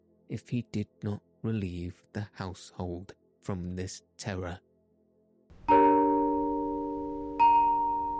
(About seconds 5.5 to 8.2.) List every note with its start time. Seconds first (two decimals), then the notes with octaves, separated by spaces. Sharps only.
5.68 D4 G4 A#4 C#5 A#5
7.40 A#5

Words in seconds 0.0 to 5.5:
if he did not relieve the household from this terror.